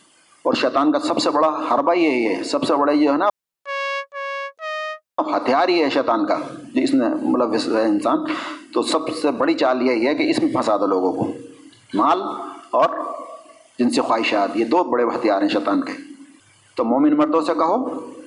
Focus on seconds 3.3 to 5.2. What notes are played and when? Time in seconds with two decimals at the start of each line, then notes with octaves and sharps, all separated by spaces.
3.67 C#5
4.14 C#5
4.61 D#5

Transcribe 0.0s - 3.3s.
اور شیطان کا سب سے بڑا حربہ یہی ہے، سب سے بڑا یہ ہے نا،